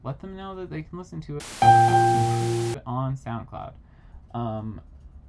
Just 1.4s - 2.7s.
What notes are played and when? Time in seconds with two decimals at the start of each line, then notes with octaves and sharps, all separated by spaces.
1.62 A#2 G5
1.88 F3 G5
2.14 A#2
2.41 F3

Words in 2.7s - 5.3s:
it on SoundCloud. Um,